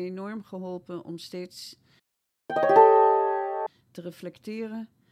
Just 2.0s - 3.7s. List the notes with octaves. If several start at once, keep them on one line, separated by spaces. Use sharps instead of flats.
G5
D#5
C#5
G4
A4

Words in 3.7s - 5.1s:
te reflecteren